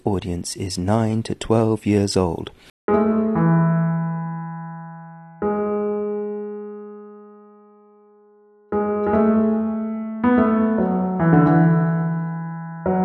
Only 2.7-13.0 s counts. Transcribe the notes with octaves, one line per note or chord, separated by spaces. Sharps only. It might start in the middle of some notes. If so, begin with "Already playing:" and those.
G#3
A3
E3
G#3
G#3
G#3
A3
B3
A3
F#3
E3
D3
E3
F#3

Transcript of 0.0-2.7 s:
audience is 9 to 12 years old.